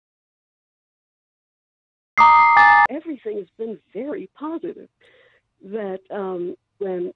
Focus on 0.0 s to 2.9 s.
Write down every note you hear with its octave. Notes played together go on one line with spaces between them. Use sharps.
A#5 D6 D#6 C7
G#5 D6 A6